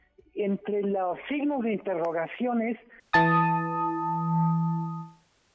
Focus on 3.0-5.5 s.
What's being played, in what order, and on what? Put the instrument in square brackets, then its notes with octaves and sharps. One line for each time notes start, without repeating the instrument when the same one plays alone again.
[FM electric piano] E3 A5 D#6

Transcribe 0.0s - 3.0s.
entre los signos de interrogaciones,